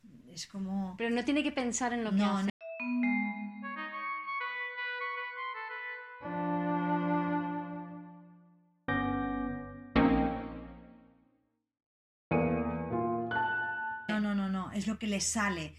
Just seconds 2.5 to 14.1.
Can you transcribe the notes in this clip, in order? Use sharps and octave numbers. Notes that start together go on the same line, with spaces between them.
E5
B3
G#3
C#5
D#4
C#6
C#6
B4
B4
C#6
B4
C6
A4
B4
F3 D4
G1 B3 C#4 D6 G6 A#6
A#1 A#3 C4 C#4 D#4
E2 A#3 A4 D5 C#7 D#7
A#2 F4
A5 F#6